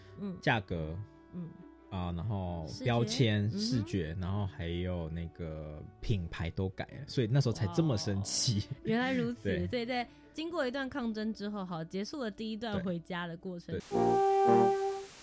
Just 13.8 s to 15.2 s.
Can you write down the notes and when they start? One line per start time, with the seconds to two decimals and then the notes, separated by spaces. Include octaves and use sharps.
13.93 A#1 A#2 A#3 G4
14.45 A#2 G3 A#3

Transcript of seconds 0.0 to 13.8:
嗯，价格，嗯。啊，然后标签、视觉，然后还有那个品牌都改了，所以那时候才这么生气。原来如此，所以在经过一段抗争之后，好结束了第一段回家的过程。